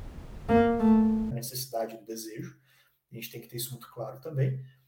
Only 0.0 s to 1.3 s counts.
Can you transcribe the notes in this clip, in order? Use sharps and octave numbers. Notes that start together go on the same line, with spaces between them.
A#3
A3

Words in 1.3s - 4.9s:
Necessidade do desejo. A gente tem que ter isso muito claro também.